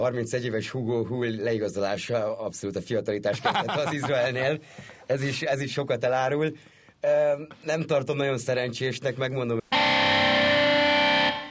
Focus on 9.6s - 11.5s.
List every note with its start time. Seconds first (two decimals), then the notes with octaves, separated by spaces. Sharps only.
9.72 C4 D4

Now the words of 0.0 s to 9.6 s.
31 éves Hugo Hull leigazolása abszolút a fiatalitás kezdete az Izraelnél. Ez is, ez is sokat elárul. Nem tartom nagyon szerencsésnek, megmondom